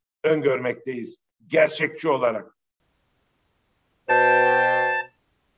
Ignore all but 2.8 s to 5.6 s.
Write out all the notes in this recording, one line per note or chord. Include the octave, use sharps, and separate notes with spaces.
B2 C5 G5 A5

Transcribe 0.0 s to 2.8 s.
öngörmekteyiz gerçekçi olarak.